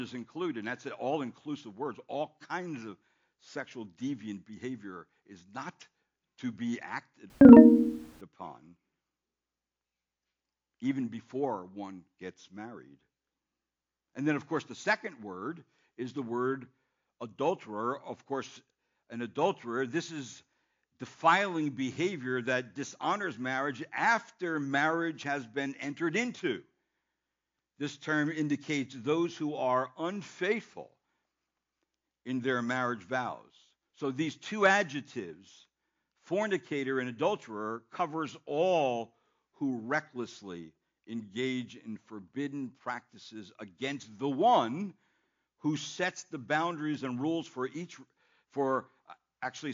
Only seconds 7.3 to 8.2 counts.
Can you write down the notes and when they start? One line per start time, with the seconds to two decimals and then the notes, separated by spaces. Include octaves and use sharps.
7.41 C#4
7.45 B3
7.49 A#3
7.53 A#4
7.57 D#4